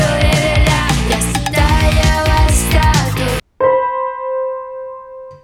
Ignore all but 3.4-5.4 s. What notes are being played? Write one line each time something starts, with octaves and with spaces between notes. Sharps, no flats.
C5 B5